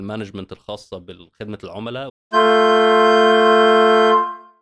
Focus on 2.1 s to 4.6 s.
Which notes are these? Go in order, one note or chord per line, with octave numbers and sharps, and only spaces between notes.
A3 F4 G6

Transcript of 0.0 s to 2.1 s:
المانجمنت الخاصة بخدمه العملاء